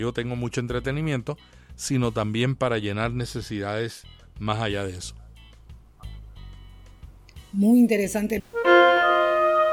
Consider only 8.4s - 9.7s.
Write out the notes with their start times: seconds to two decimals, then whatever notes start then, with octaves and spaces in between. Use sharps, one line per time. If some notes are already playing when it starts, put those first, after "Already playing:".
8.55 A#4
8.64 F4 C5
9.03 D#5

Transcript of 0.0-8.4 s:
yo tengo mucho entretenimiento, sino también para llenar necesidades más allá de eso. Muy interesante,